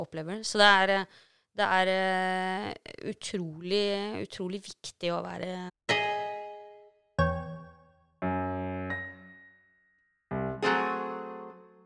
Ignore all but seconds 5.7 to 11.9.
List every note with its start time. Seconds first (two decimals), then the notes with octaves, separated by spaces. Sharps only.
5.89 G#4 D#5 E5
7.18 E2 C#5 G5
8.22 F#2
8.90 A#6
10.31 C2
10.62 F#3 A3 C4 G#4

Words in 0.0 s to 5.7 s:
opplever. Så det er, eh, det er eh, utrolig, utrolig viktig å være,